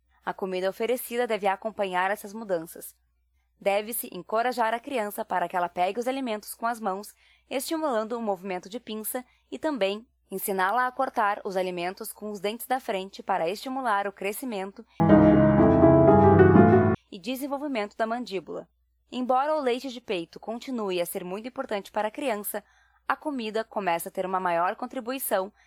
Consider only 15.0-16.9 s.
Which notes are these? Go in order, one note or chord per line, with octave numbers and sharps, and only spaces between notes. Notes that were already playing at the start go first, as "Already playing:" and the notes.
Already playing: G#2 E3
C#2 D#4
C#3
F2 E4
C#3 E4
G2 G#4
G4
E3
F#4
A2 F4
F#4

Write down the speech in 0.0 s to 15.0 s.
A comida oferecida deve acompanhar essas mudanças deve-se encorajar a criança para que ela pegue os alimentos com as mãos, estimulando o movimento de pinça e também ensiná-la a cortar os alimentos com os dentes da frente para estimular o crescimento